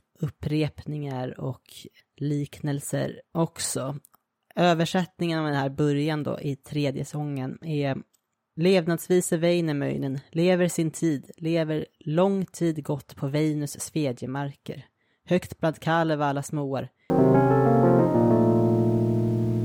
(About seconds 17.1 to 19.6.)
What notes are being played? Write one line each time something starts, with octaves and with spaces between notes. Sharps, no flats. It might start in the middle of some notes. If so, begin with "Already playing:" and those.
Already playing: D#3 F#3 C4
C3
C#4
A4
A#3
F3
D#4
A#2
A3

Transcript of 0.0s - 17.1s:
upprepningar och liknelser också. Översättningen av den här början då i tredje sången är Levnadsvise Väinämöinen lever sin tid, lever lång tid gott på Veinus svedjemarker. Högt bland Kalevala småar,